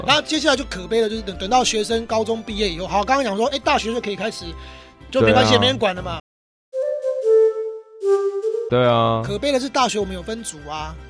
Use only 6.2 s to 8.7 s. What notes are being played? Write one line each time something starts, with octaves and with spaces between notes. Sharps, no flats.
C5
D5
C5
A4
G4
A4
A#4